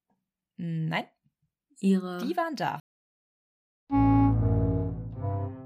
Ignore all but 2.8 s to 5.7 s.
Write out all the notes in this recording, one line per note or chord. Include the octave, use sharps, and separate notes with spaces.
A1 B2 C#4
F#2
G2 C3